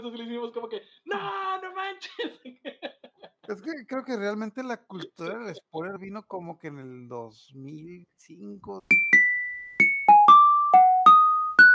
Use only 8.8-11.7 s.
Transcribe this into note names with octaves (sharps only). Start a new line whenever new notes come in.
D7
B6
C#7
G#5
D6
F#5
D#6
F#6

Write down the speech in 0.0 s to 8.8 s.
así le hicimos como que, no, no manches. Es que creo que realmente la cultura del spoiler vino como que en el 2005,